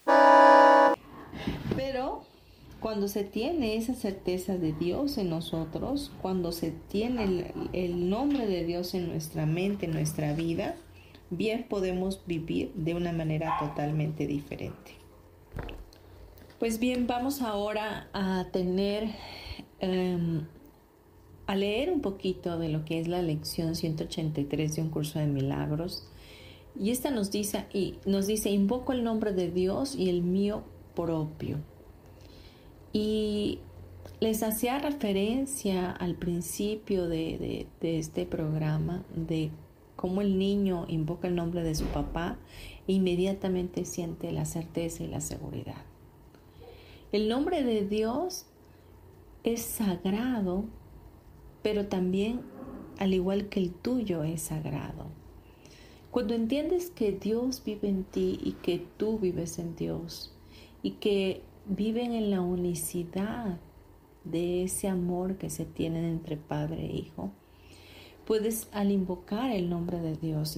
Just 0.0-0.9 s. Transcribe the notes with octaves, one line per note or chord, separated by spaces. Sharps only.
C#4 D#4 E4 B4 C#5 D5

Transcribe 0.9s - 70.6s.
Pero cuando se tiene esa certeza de Dios en nosotros, cuando se tiene el, el nombre de Dios en nuestra mente, en nuestra vida, bien podemos vivir de una manera totalmente diferente. Pues bien, vamos ahora a tener, em, a leer un poquito de lo que es la lección 183 de un curso de milagros. Y esta nos dice, y nos dice, invoco el nombre de Dios y el mío propio. Y les hacía referencia al principio de, de este programa de cómo el niño invoca el nombre de su papá e inmediatamente siente la certeza y la seguridad. El nombre de Dios es sagrado, pero también, al igual que el tuyo, es sagrado. Cuando entiendes que Dios vive en ti y que tú vives en Dios y que viven en la unicidad de ese amor que se tiene entre padre e hijo, puedes al invocar el nombre de Dios,